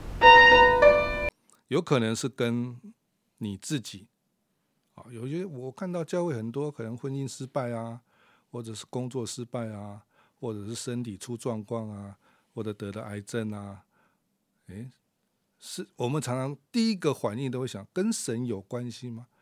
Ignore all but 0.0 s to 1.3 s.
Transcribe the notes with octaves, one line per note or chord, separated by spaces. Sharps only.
B4 A#5
B4
D5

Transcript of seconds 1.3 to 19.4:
有可能是跟你自己，啊，有些我看到教会很多可能婚姻失败啊，或者是工作失败啊，或者是身体出状况啊。或者得了癌症啊，诶，是我们常常第一个反应都会想，跟神有关系吗？